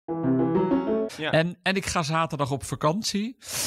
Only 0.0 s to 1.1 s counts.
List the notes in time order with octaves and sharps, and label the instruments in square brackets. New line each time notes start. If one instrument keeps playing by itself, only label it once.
[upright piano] E3
C3
E3
F#3
C#4
A3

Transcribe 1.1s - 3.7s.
Ja. En, en ik ga zaterdag op vakantie.